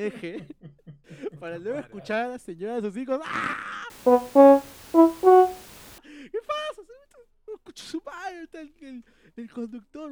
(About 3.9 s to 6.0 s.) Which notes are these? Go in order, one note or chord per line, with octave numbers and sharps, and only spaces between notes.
B3
C#4
E4
F#4